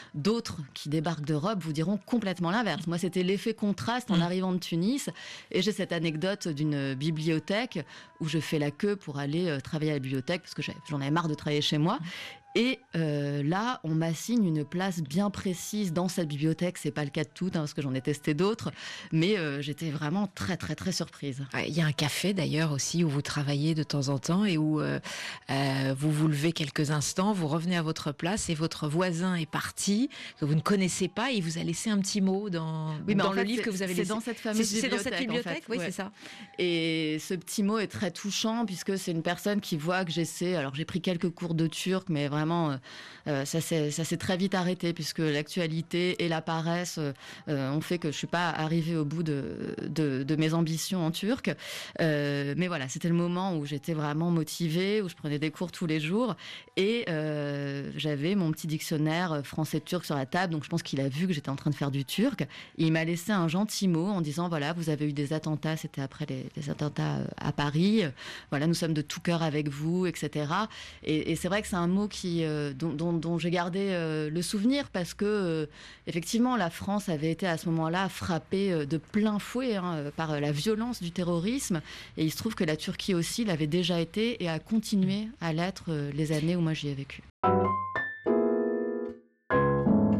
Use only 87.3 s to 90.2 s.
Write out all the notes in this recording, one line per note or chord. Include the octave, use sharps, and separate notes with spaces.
G2 F#3 B4 F#5 B5 E6
C6
A6
A#3 B3 E4 F4 G#4 B4
C#2 B4 C6 G#6
E2 G#2 G#3 A3 C#4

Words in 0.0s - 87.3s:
D'autres qui débarquent d'Europe vous diront complètement l'inverse. Moi, c'était l'effet contraste en Mm. arrivant de Tunis. Et j'ai cette anecdote d'une bibliothèque où je fais la queue pour aller euh, travailler à la bibliothèque parce que j'en avais marre de travailler chez moi. Et euh, là, on m'assigne une place bien précise dans cette bibliothèque. C'est pas le cas de toutes, hein, parce que j'en ai testé d'autres, mais euh, j'étais vraiment très très très surprise. Ouais, Il y a un café d'ailleurs aussi où vous travaillez de temps en temps et où euh, vous vous levez quelques instants, vous revenez à votre place et votre voisin est parti, que vous ne connaissez pas et il vous a laissé un petit mot dans, Oui, mais dans en le fait, livre c'est- que vous avez c'est laissé. dans cette C'est fameuse c'est dans cette en bibliothèque, fait. oui, Ouais. c'est ça. Et ce petit mot est très touchant puisque c'est une personne qui voit que j'essaie. Alors j'ai pris quelques cours de turc, mais vraiment euh, euh, ça s'est très vite arrêté puisque l'actualité et la paresse euh, ont fait que je suis pas arrivée au bout de mes ambitions en turc. Mais voilà, c'était le moment où j'étais vraiment motivée, où je prenais des cours tous les jours et j'avais mon petit dictionnaire français-turc sur la table. Donc je pense qu'il a vu que j'étais en train de faire du turc. Il m'a laissé un gentil mot en disant voilà, vous avez eu des attentats, c'était après les, attentats à Paris. Voilà, nous sommes de tout cœur avec vous, etc. Et, et c'est vrai que c'est un mot qui euh, dont, j'ai gardé euh, le souvenir parce que euh, effectivement la France avait été à ce moment-là frappée de plein fouet hein, par la violence du terrorisme. Et il se trouve que la Turquie aussi l'avait déjà été et a continué à l'être les années où moi j'y ai vécu.